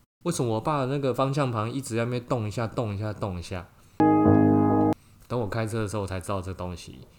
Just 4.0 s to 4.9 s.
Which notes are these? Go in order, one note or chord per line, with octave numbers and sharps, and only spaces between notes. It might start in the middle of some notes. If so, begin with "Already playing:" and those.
Already playing: G#1 D#3 G#4
G#1
D#3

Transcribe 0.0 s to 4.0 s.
为什么我爸的那个方向盘一直在那边动一下、动一下、动一下？